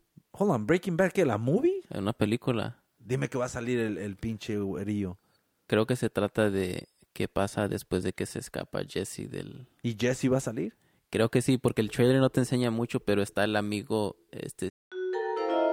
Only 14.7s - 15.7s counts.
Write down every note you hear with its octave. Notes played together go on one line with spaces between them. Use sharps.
F#4
A4 A#4 G5 A#5
E4 C5 F5 A#5
C#4 E4 F4 D#5 E5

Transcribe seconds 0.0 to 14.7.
Hold on, Breaking Bad, ¿qué? ¿La movie? Una película. Dime que va a salir el, el pinche güerillo. Creo que se trata de qué pasa después de que se escapa Jesse del... ¿Y Jesse va a salir? Creo que sí, porque el trailer no te enseña mucho, pero está el amigo, este